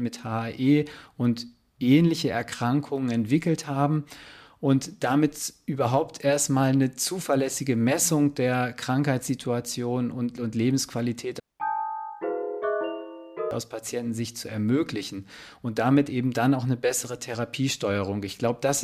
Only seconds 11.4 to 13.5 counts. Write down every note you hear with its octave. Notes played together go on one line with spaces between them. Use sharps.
G#5 A5 D#6 G6
E4 F#4 G#4 B4 C5 F5
G#4 D#5 E5 C#6 D6 F#6
E4 C5 F7
F#4 A4 A#4 D#5 D#6